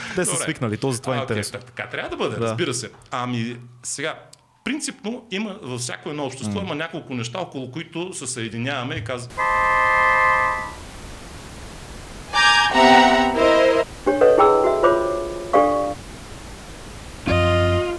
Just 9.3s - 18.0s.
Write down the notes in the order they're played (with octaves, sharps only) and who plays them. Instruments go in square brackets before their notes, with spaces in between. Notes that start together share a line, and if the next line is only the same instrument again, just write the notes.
[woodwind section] C5 D#5 A5 B5 C6 D6
[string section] G#5 A#5 D6 G6 G#6
B3 C4 G4 E5 F#5 A#5
E4 A#4 C5 D#5
[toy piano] D4 G4 C#5
A4 B4 C#5 D#5 F#5
E4 G#4 G5 B5 E6
F#4 E5
F4 C5 C#5 B5 D6
D4 G4 A4 D5 F5 C#6
[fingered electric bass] F#2 F3 C4 [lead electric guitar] F4 [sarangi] D#5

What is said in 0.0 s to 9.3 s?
Те са свикнали, то за това е интересно. Така трябва да бъде, да. разбира се. Ами сега, принципно има във всяко едно общество mm. има няколко неща, около които се съединяваме и, каз...